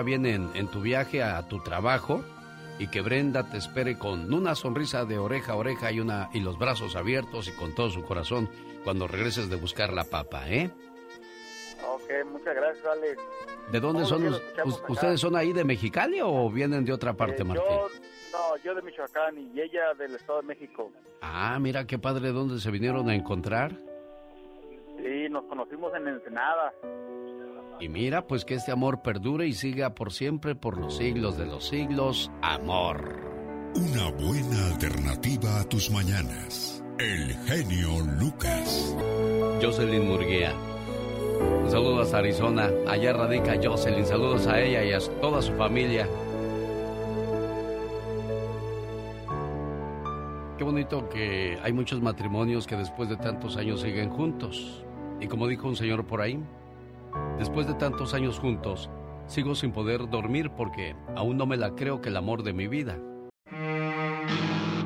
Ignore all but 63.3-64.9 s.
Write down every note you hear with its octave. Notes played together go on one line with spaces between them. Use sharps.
D#3
G#2 E3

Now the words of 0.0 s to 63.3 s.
bien en, en tu viaje a tu trabajo y que Brenda te espere con una sonrisa de oreja a oreja y, una, y los brazos abiertos y con todo su corazón cuando regreses de buscar la papa, ¿eh? Ok, muchas gracias, Alex. ¿De dónde son? los. ¿Ustedes son ahí de Mexicali o vienen de otra parte, Eh, Martín? Yo, no, yo de Michoacán y ella del Estado de México. Ah, mira qué padre, ¿dónde se vinieron a encontrar? Sí, nos conocimos en Ensenada. Y mira, pues que este amor perdure y siga por siempre, por los siglos de los siglos. Amor. Una buena alternativa a tus mañanas. El genio Lucas. Jocelyn Murguía. Un saludo hasta Arizona. Allá radica Jocelyn. Saludos a ella y a toda su familia. Qué bonito que hay muchos matrimonios que después de tantos años siguen juntos. Y como dijo un señor por ahí, después de tantos años juntos, sigo sin poder dormir porque aún no me la creo que el amor de mi vida